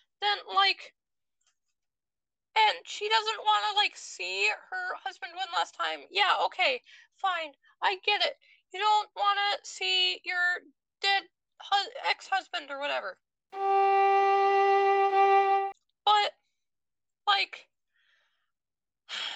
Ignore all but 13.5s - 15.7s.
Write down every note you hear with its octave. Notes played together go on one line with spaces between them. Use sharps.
G4
G4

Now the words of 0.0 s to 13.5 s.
then like and she doesn't want to like see her husband one last time. Yeah, okay, fine. I get it. You don't want to see your dead hu- ex-husband or whatever.